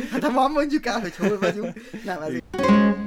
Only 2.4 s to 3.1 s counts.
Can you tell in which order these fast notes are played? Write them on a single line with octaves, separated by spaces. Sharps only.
F#4 C#4 C5 G#3 G#4